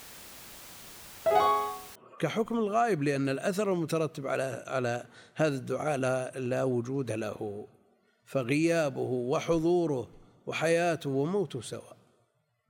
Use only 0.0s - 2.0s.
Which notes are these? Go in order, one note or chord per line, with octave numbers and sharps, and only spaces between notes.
G#4 E5 F#5 C#6